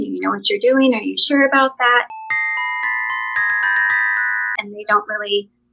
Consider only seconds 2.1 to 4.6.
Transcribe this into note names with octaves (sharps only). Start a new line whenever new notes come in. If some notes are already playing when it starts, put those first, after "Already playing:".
Already playing: A5
D#6 A#6 C7
B5
C6 A6 B6
C6
D#6 G#6 A#6
G#6
B5 G6 A6
G#6 A#6
D#6 A6 B6
F#6